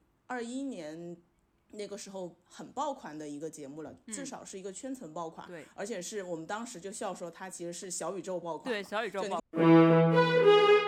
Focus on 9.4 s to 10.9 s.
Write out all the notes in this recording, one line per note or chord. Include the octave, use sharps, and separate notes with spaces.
E3
B4
G#4